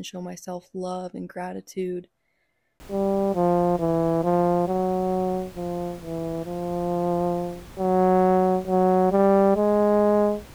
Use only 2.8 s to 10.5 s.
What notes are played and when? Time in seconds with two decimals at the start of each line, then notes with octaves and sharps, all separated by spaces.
2.90 G3
3.35 F3
3.79 E3
4.23 F3
4.68 F#3
5.57 F3
6.02 E3
6.45 F3
7.79 F#3
8.67 F#3
9.12 G3
9.56 G#3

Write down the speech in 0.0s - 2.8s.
show myself love and gratitude.